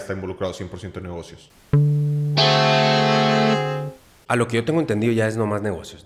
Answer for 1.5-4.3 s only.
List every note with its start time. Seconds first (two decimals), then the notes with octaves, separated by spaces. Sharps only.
1.73 D3
2.38 A3 C4 F#4 G#4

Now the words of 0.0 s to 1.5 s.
está involucrado 100% en negocios?